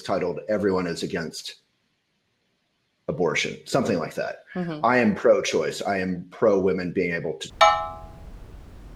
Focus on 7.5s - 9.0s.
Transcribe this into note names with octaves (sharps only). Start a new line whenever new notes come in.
E5 F#5 G#5 C6 D6 E6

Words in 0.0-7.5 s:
titled "Everyone is Against Abortion," something like that. Mm-hmm. I am pro-choice. I am pro women being able to